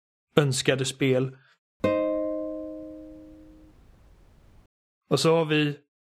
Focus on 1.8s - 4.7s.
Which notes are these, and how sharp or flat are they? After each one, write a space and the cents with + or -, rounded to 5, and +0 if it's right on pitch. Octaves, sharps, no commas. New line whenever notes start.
D#4 +0 C5 +0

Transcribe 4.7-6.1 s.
Och så har vi